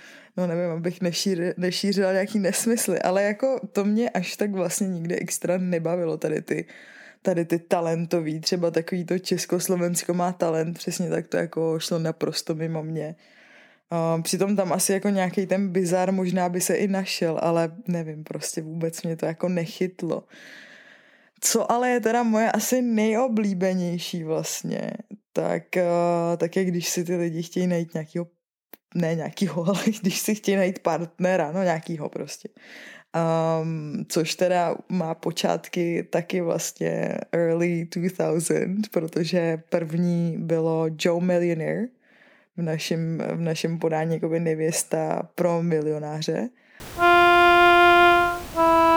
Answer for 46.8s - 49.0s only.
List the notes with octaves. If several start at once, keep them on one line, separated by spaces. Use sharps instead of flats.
F4
E4